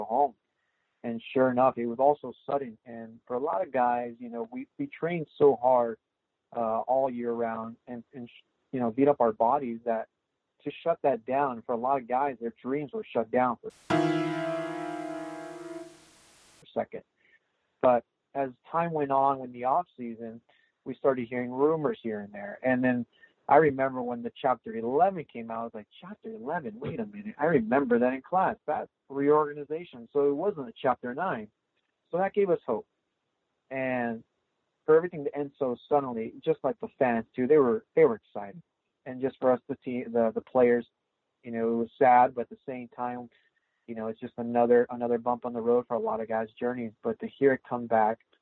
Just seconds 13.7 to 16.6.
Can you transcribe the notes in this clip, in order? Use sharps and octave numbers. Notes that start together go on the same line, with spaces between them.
D#3 E3 E4 F4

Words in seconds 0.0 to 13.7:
home. And sure enough, it was also sudden. And for a lot of guys, you know, we we trained so hard uh, all year round and and you know beat up our bodies that to shut that down for a lot of guys, their dreams were shut down for